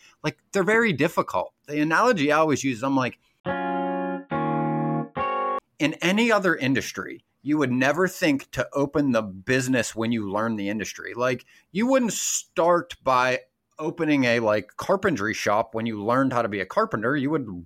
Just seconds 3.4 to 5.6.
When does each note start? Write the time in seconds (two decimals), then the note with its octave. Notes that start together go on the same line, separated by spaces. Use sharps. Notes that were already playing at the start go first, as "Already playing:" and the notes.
3.46 F#3 C#4 F4
4.31 D#3 A#3 C#4 F4
5.17 G#3 C4 F#4 A#4 C#5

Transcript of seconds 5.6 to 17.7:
in any other industry, you would never think to open the business when you learn the industry. Like you wouldn't start by opening a like carpentry shop when you learned how to be a carpenter you would